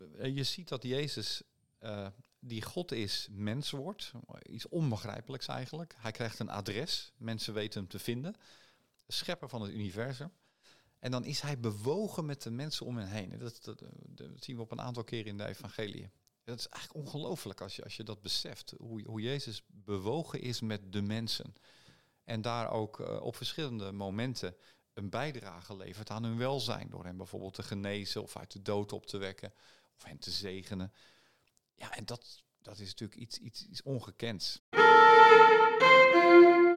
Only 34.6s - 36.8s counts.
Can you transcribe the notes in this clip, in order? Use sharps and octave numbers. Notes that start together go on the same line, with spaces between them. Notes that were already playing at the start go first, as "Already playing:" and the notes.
A4 A#4
C5
F4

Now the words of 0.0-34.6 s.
je ziet dat Jezus, eh, die God is, mens wordt. Iets onbegrijpelijks eigenlijk. Hij krijgt een adres. Mensen weten hem te vinden. Schepper van het universum. En dan is hij bewogen met de mensen om hem heen. Dat, dat, zien we op een aantal keren in de evangelie. Dat is eigenlijk ongelooflijk als je, als je dat beseft. Hoe, hoe Jezus bewogen is met de mensen. En daar ook eh, op verschillende momenten een bijdrage levert aan hun welzijn. Door hen bijvoorbeeld te genezen of uit de dood op te wekken. Of hen te zegenen. Ja, en dat, dat is natuurlijk iets, iets, iets ongekends.